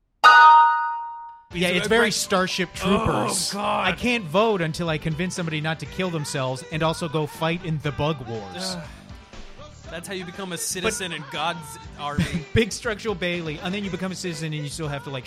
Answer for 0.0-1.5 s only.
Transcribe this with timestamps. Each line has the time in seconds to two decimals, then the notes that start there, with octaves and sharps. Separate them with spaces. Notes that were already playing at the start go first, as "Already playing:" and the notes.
0.24 A#5 D#6 F#6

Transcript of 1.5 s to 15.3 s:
He's yeah, a- it's very right- Starship Troopers. Oh, God. I can't vote until I convince somebody not to kill themselves and also go fight in the Bug Wars. That's how you become a citizen in God's army. Big structural Bailey, and then you become a citizen, and you still have to like